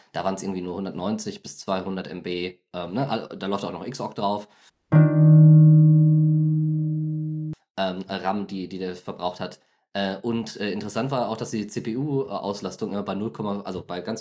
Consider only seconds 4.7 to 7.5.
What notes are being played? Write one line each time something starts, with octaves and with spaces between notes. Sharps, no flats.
D#3 D4